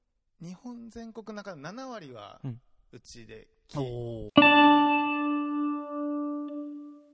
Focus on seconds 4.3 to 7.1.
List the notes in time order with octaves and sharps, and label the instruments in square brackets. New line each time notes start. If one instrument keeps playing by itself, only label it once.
[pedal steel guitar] D4 A5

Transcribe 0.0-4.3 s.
日本全国の中の7割はうん。うちで、キおー。